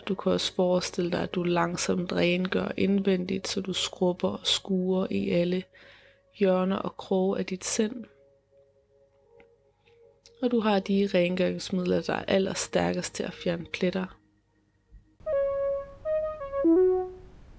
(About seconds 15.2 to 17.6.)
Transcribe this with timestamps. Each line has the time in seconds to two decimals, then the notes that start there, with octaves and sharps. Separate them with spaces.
15.26 D#5
15.33 C#5
16.05 D#5
16.22 D#5
16.40 C#5
16.52 C#5
16.64 E4
16.76 F#4